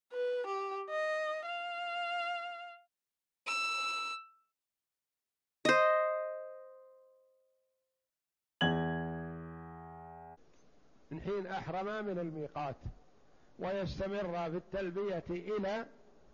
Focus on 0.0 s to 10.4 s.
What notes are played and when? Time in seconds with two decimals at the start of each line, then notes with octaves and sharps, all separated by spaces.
0.12 B4
0.46 G4
0.90 D#5
1.46 F5
3.47 E6
5.65 C5 D#5
8.61 E2 G#6 F#7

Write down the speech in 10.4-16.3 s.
من حين أحرم من الميقات ويستمر في التلبية إلى